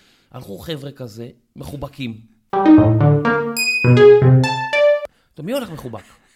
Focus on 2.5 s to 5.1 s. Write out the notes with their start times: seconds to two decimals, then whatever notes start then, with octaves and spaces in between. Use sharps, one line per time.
2.53 G3
2.66 D#4
2.78 A2
3.01 D3
3.25 A#3
3.57 D#7
3.84 B2
3.97 G#4
4.22 C3
4.44 A5
4.73 D5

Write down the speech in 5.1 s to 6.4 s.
אתה מי הולך מחובק?